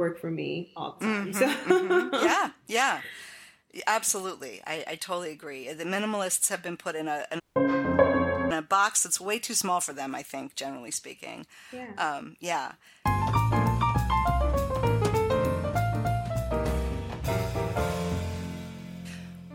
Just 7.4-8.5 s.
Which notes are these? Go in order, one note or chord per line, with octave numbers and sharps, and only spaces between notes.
C#3 C5
F2
C#5
F2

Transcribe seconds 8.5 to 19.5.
a box that's way too small for them. I think, generally speaking. Yeah. Um, yeah.